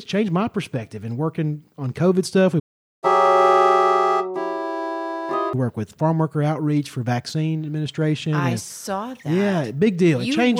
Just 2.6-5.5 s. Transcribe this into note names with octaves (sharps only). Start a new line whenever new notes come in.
F#3 G4 G#4 E5
E4 G4
F4 G4 D#5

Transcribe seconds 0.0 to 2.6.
changed my perspective. And working on COVID stuff, we